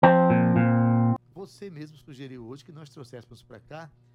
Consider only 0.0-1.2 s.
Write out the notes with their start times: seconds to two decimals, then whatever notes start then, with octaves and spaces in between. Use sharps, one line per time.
0.03 F3 C4
0.30 A#2
0.56 A#2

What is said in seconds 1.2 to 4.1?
você mesmo sugeriu hoje que nós trouxéssemos para cá